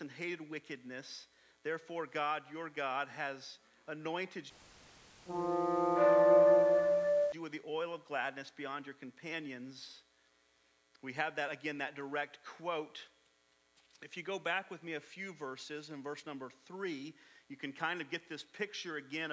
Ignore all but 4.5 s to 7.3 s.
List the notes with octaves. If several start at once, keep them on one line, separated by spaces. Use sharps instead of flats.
E3 F3
D5